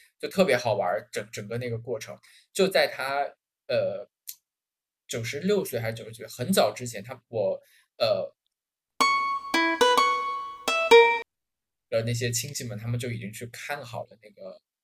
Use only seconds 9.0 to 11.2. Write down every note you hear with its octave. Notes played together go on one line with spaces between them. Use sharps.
C#6
E4
B4
C#6
E5
A#4